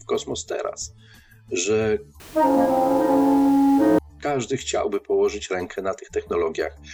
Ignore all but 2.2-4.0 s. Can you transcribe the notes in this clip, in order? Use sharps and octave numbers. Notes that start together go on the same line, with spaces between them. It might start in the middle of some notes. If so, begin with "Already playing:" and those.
D#4
A2 F3 C#4
A#3
C4
C#4
D#4
C#4
A2 F3 D#4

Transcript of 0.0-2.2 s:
kosmos teraz, że